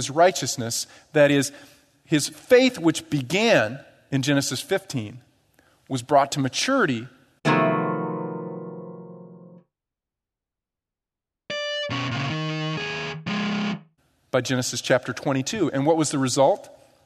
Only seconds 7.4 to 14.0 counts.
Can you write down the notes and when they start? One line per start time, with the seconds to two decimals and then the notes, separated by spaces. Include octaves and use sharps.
7.45 C3 D#3 F3 F#3 A3 B3
11.51 D5
11.90 B2 C#4
12.11 A#2 C#3
12.30 D#3
12.77 D#2 G#4
13.27 F3 G#3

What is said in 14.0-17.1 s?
by Genesis chapter 22. And what was the result?